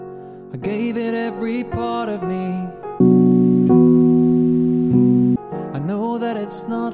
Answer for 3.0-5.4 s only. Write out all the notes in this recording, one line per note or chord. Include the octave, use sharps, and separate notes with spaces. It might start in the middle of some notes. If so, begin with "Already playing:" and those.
Already playing: C3 F#3 B3 D4 F#4
E3 B3 F#4
C3 G3 B3 F#4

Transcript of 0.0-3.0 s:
I gave it every part of me.